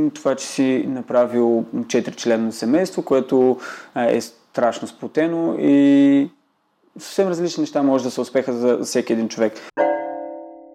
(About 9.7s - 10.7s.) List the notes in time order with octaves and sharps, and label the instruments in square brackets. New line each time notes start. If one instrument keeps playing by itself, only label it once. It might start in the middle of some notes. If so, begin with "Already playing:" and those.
[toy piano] D4 E4 C5 D5 F5 F#5